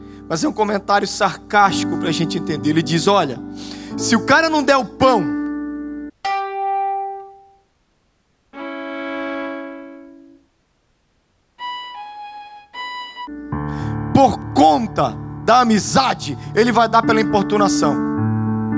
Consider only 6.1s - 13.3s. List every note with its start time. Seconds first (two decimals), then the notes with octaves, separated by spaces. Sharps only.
6.25 G4
8.54 C#4 E4
11.60 B5
11.97 G#5
12.75 B5